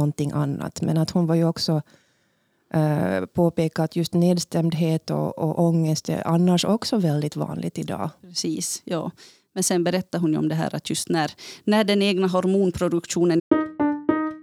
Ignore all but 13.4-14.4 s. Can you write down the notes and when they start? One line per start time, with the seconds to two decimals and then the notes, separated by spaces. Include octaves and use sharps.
13.51 D#4
13.80 D4
14.09 D#4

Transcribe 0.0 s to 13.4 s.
någonting annat. Men att hon var ju också Uh, påpeka att just nedstämdhet och, och ångest är annars också väldigt vanligt idag. Precis, ja. Men sen berättar hon om det här att just när, när den egna hormonproduktionen